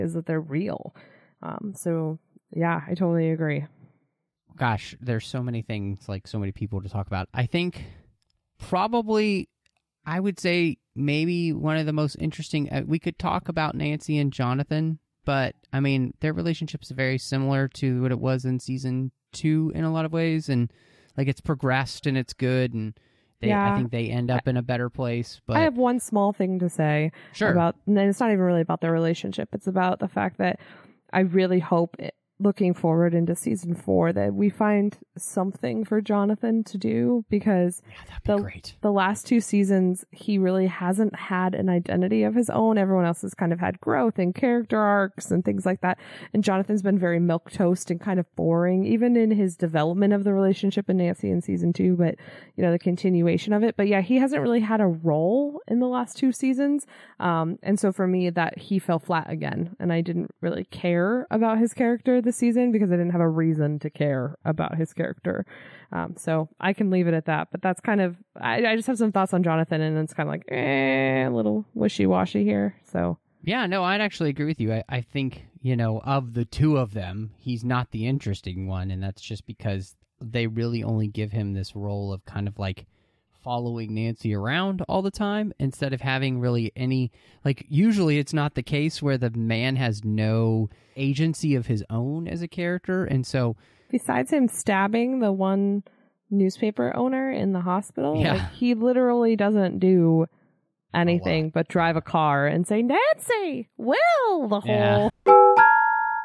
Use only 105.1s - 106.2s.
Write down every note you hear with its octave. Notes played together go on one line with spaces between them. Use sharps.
G4 B4 G#5 E6
A5 A#5 F6 G#6